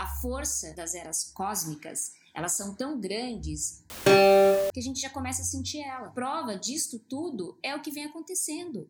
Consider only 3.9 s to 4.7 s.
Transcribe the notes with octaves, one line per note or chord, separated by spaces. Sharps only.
G3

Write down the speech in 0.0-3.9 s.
a força das eras cósmicas, elas são tão grandes